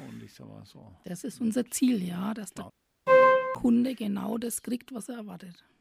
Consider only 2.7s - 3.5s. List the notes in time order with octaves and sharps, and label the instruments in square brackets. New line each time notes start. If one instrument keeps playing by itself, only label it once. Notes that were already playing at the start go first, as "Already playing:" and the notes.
[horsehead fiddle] C5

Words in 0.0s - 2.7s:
Und ich sag mal so. Das ist unser Ziel, ja, dass der ja.